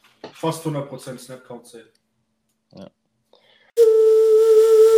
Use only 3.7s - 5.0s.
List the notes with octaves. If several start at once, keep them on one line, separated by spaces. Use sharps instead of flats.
A#4
A4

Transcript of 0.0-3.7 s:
fast 100% Snap-Count zählen.